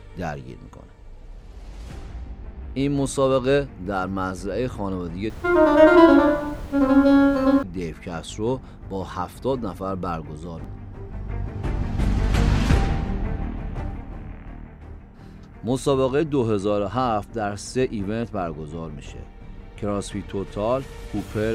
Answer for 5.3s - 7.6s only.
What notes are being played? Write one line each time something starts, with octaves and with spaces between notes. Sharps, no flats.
F4
D#4
D4
D#4
F4
E4
C#4
D4
C#4
C4
C#4
C#4
C4
C#4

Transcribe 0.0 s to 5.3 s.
درگیر می‌کنه. این مسابقه در مزرعه خانوادگی